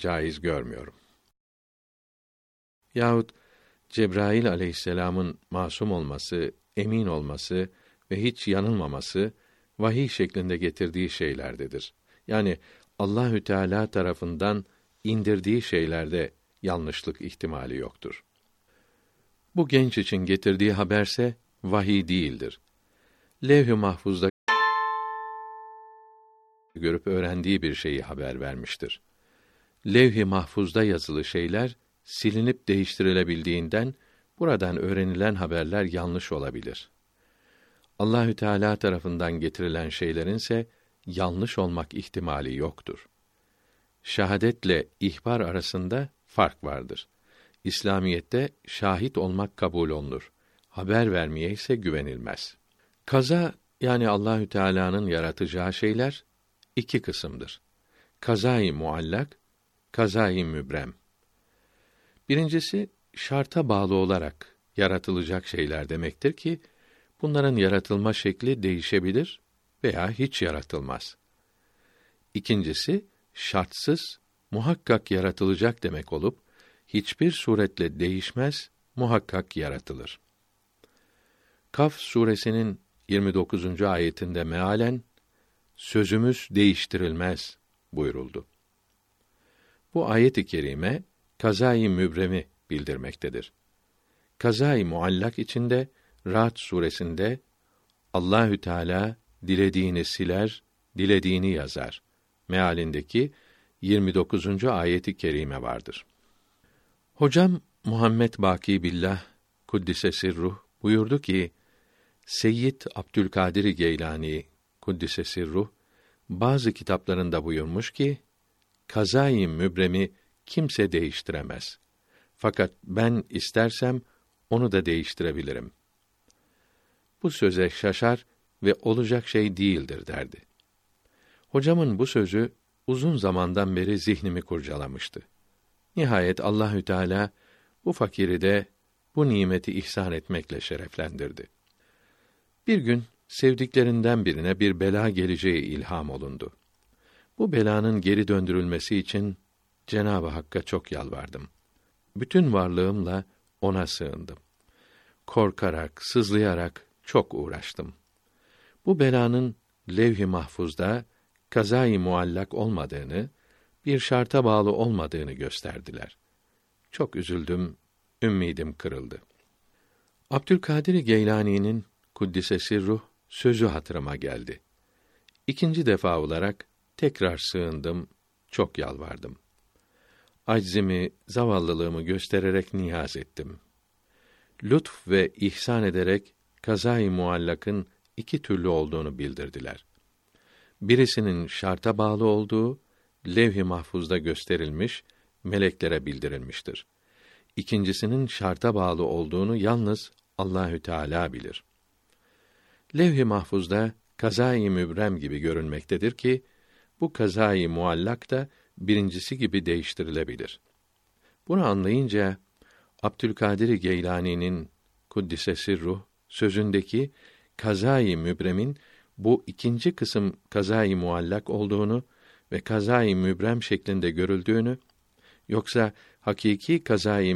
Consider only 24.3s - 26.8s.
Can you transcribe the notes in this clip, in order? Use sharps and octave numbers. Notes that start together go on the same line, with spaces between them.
A4 A5 C6